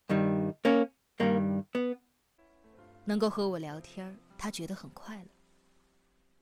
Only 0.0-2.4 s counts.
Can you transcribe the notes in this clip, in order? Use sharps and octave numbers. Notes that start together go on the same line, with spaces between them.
G2 D#3 G3
A#3 C#4
G2 D#3 G3 A#3
B3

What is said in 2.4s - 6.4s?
能够和我聊天，她觉得很快乐。